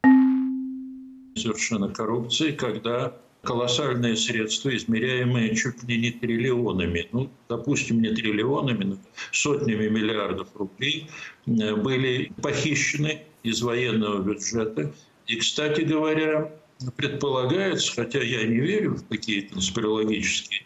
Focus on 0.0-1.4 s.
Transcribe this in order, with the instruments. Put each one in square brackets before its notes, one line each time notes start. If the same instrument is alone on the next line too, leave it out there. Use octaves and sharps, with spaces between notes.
[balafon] C4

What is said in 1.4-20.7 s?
совершенно коррупции, когда колоссальные средства, измеряемые чуть ли не триллионами, ну, допустим, не триллионами, но сотнями миллиардов рублей, э, были похищены из военного бюджета. И, кстати говоря, предполагается, хотя я не верю в такие конспирологические